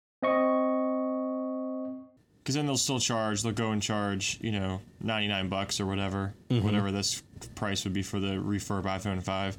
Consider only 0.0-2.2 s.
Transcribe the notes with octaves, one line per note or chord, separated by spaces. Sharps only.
C4 D#5 C#6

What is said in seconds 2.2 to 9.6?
because then they'll still charge. They'll go and charge, you know, ninety nine bucks or whatever, Mm-hmm. whatever this price would be for the refurb iPhone five.